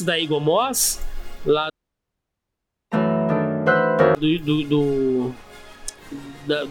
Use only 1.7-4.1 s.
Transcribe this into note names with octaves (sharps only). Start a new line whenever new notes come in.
F#2 E3 A3 A#5
D#3 D4 A4
E3 B4 C5 F#5 E6 F#6
F2 D#3 F#4 A#4 C#5